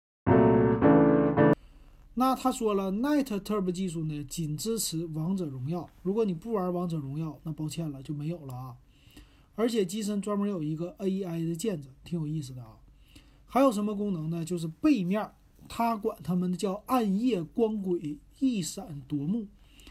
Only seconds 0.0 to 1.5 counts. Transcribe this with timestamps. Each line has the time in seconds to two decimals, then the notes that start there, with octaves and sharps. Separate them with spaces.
0.26 C2 A#2 F#3 A3
0.81 C#2 C#3 E3 A3 D4
1.37 C#3 E3 A3 D4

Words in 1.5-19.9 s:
那他说了，Night Turbo 技术呢，仅支持王者荣耀。如果你不玩王者荣耀，那抱歉了，就没有了啊。而且机身专门有一个 AI 的键子，挺有意思的啊。还有什么功能呢？就是背面，它管它们叫暗夜光轨，一闪夺目。